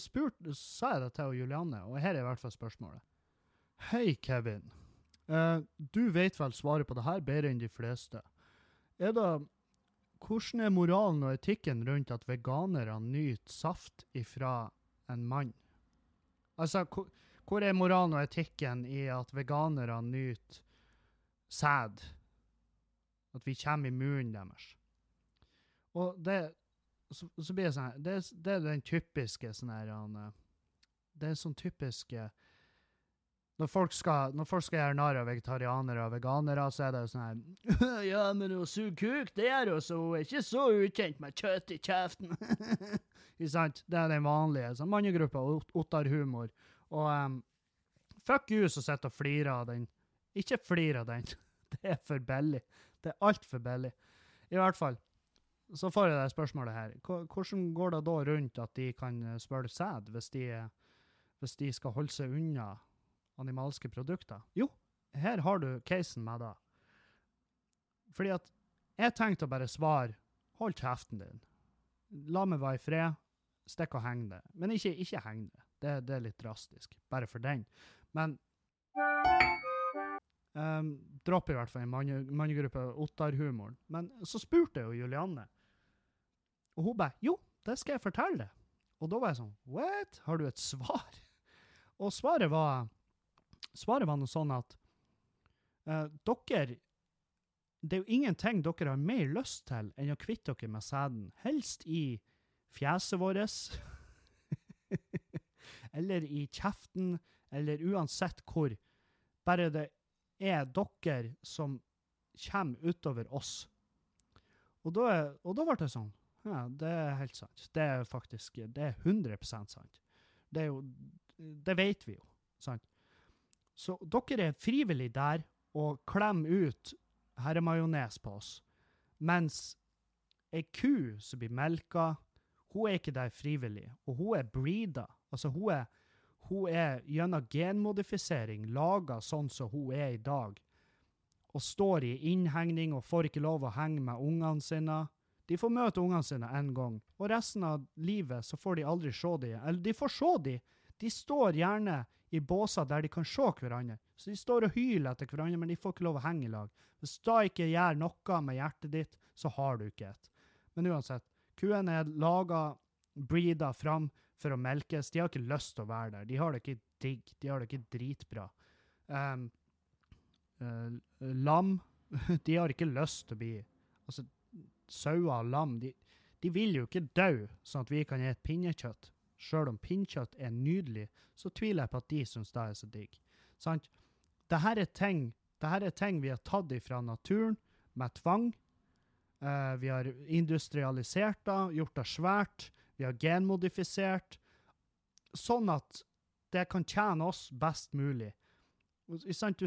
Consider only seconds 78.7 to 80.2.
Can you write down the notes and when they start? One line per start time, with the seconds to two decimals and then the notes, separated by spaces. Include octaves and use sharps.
78.95 D4 G5
79.24 F4 F#5 A5
79.40 C#7
79.62 C5 D#6
79.93 D4 G4